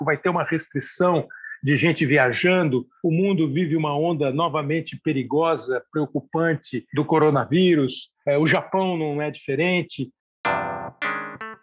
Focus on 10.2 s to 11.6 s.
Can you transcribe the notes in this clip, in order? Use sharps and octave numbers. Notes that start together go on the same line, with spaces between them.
E2 G2 C3 F3 D4
D#3 G#3 C#4 D4
A3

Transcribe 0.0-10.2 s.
Vai ter uma restrição de gente viajando. O mundo vive uma onda novamente perigosa, preocupante do coronavírus. É, o Japão não é diferente.